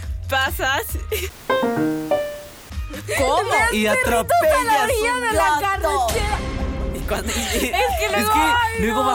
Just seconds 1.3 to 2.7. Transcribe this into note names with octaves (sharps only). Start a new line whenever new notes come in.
C5
A#3
D#3
D5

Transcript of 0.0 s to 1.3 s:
pasas.